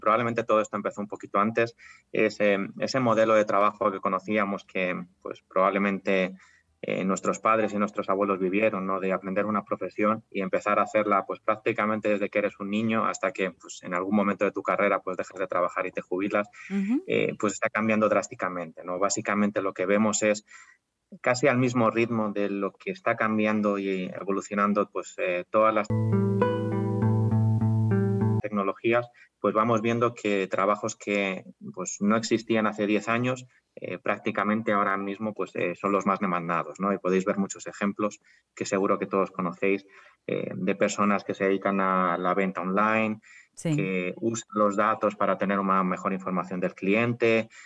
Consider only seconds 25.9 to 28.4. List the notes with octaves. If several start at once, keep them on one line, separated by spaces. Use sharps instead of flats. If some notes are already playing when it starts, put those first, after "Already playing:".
Already playing: A2 B4
G3
A2 B4
G3
A2
A2
A2
G3
A2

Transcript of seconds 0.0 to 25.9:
probablemente todo esto empezó un poquito antes, es em, ese modelo de trabajo que conocíamos que pues, probablemente eh, nuestros padres y nuestros abuelos vivieron, ¿no? De aprender una profesión y empezar a hacerla, pues prácticamente desde que eres un niño hasta que, pues, en algún momento de tu carrera, pues dejas de trabajar y te jubilas, eh, pues está cambiando drásticamente, ¿no? Básicamente lo que vemos es casi al mismo ritmo de lo que está cambiando y evolucionando pues eh, todas las